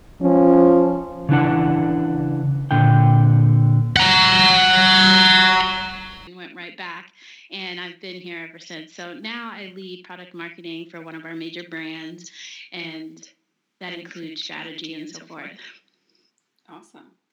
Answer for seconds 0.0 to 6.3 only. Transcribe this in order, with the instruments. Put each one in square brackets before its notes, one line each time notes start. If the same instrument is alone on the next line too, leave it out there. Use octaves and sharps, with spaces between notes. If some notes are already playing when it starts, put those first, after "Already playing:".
[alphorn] F3 [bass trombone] C#4
[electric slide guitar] C#3 E3 D4 F#5
A#2 D3 G5
[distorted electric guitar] F#5 A#5